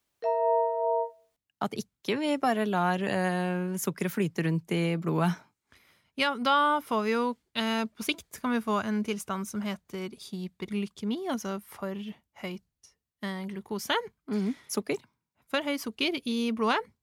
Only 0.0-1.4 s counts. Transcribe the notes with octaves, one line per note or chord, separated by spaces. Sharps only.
A#4 E5 A#5